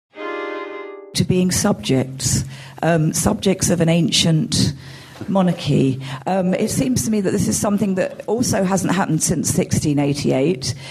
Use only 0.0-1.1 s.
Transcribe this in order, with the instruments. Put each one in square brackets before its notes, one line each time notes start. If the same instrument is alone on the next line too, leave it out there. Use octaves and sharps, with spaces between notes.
[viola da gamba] D4 G4 G#4 [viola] D#4 F4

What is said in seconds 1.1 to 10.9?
to being subjects, um, subjects of an ancient monarchy. Um, it seems to me that this is something that also hasn't happened since 1688,